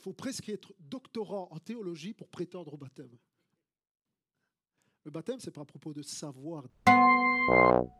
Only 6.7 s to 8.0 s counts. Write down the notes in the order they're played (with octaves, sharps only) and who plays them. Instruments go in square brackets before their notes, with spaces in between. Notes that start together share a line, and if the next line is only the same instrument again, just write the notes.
[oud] B3 [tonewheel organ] C6
[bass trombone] B1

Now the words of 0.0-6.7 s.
faut presque être doctorant en théologie pour prétendre au baptême. Le baptême, ce n'est pas à propos de savoir